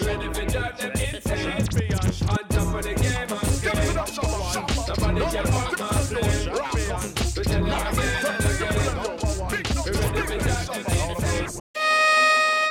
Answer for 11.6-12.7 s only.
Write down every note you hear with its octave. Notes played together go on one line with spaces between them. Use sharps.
D#5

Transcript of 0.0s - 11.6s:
ready to drive them insane. Champion. On top of the game and say number one. Nobody can hold my play. Champion. We tell them again and again. Number one. We ready to drive them insane.